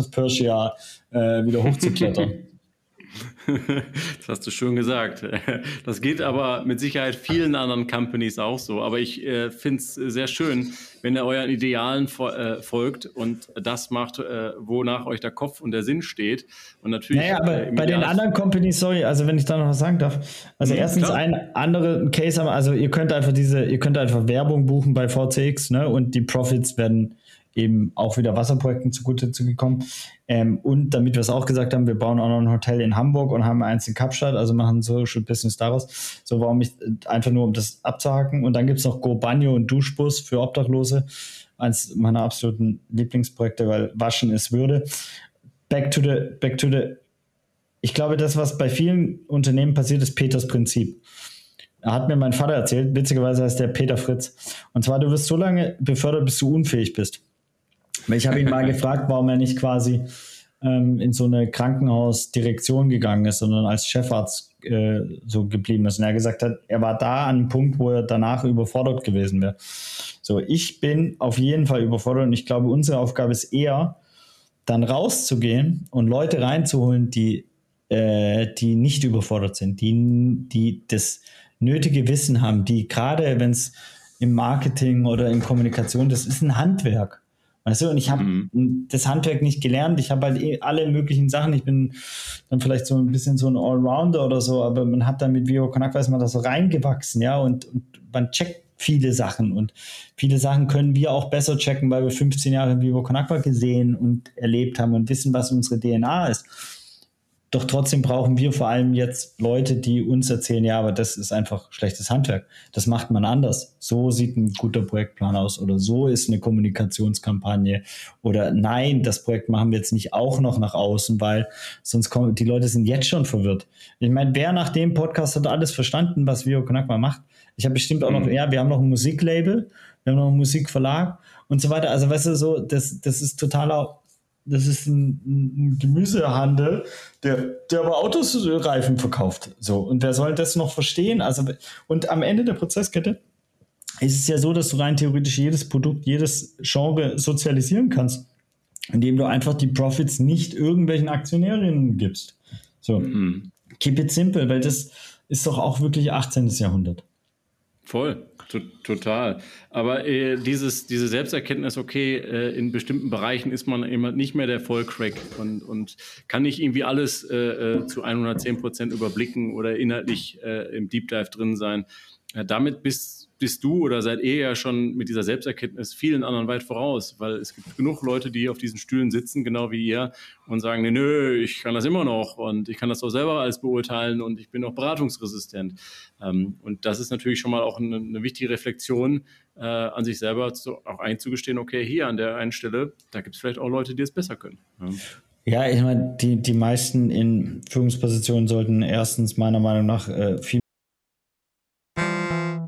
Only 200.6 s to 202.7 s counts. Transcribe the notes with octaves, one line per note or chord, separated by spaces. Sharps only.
E3 F3 G3
E3